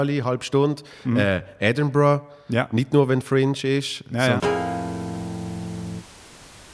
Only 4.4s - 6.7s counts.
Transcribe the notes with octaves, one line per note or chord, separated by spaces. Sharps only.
F2 A2 A#3 G#4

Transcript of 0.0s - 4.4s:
alle, halbe Stunde. Äh, Edinburgh, Ja. nicht nur wenn Fringe ist, Ja, ja.